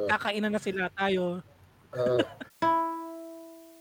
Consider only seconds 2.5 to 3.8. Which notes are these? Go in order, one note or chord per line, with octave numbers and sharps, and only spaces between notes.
E4